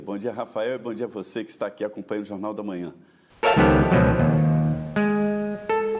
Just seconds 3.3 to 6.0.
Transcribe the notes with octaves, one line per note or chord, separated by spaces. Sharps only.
A4 A#4 C#5 E5 F5 A5
C#2 D#3 F3 B3 G4 A4
C#2 B2 F3 F#3
D#2
G#3
A4